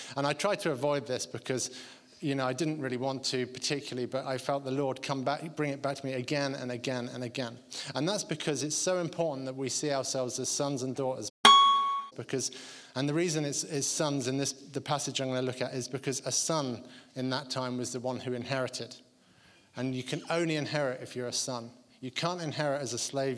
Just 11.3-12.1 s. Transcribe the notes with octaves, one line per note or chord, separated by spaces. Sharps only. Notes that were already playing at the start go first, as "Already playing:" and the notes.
C#6